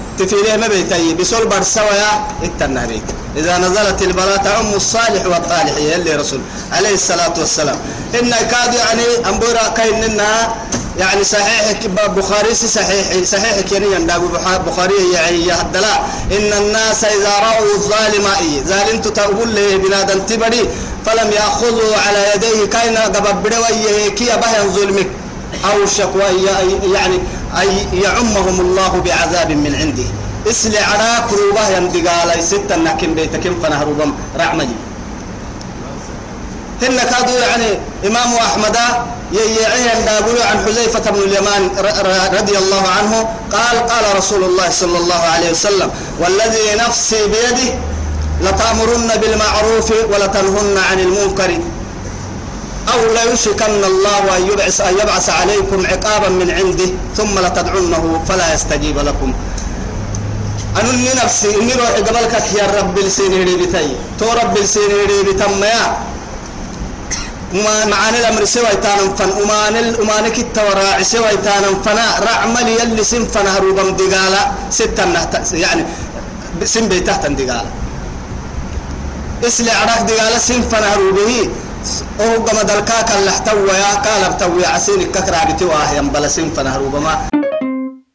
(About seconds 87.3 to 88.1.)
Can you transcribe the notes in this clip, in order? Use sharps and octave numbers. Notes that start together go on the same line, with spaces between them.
D4
C#5
D#5
C4